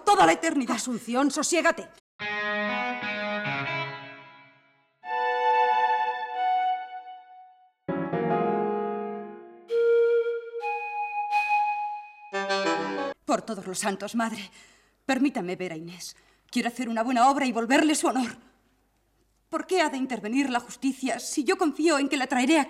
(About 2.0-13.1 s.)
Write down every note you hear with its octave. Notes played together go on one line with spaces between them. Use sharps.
G#3
B3
G#3
C#3
E4
B4 F#5 A5
F#5
F#3 G3 C#4 E4
E3 F#3 A#3
G#3 A#3 F4 F#4 G#4
A#4
G#5
G#5
G3
G3
E3
G2
C#4